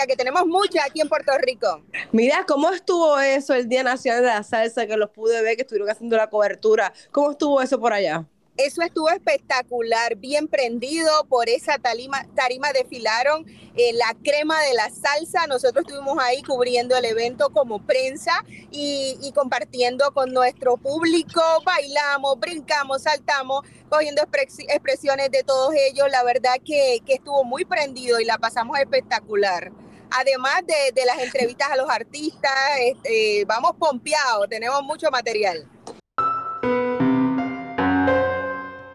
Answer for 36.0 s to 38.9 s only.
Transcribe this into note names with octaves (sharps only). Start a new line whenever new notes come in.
E6
B3
C3
F5
F#2
C5